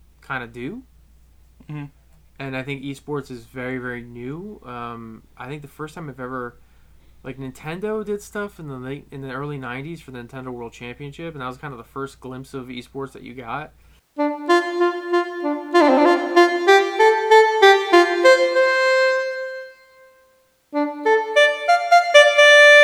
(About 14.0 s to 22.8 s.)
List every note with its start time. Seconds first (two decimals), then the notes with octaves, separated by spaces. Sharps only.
14.19 D4
14.49 F4
14.80 F4
15.12 F4
15.44 D4
15.74 F4
15.81 D4
15.89 C4
15.98 D4
16.05 F4
16.36 F4
16.68 G4
16.99 A4
17.31 A4
17.62 G4
17.93 F4
18.25 C5
18.55 C5
20.74 D4
21.06 A4
21.36 D5
21.69 F5
21.92 F5
22.15 D5
22.38 D5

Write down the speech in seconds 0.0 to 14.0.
kind of do. Mhm. And I think esports is very very new. Um, I think the first time I've ever like Nintendo did stuff in the late in the early '90s for the Nintendo World Championship, and that was kind of the first glimpse of esports that you got.